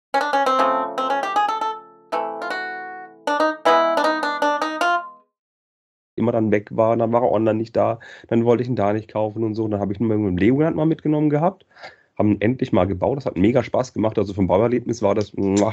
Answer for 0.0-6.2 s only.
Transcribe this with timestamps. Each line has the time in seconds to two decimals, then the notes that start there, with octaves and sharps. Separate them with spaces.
0.14 C#4
0.21 D4
0.33 C#4
0.46 C4
0.59 C#3 F3 A3
0.98 C4
1.10 C#4
1.23 G4
1.36 G#4
1.48 A4
1.61 A4
2.12 C3 E3 A3
2.42 F4
2.50 F#4
3.27 D4
3.40 D#4
3.65 E3 G#3 B3 E4
3.97 D4
4.04 D#4
4.23 D4
4.42 D4
4.62 D#4
4.81 F4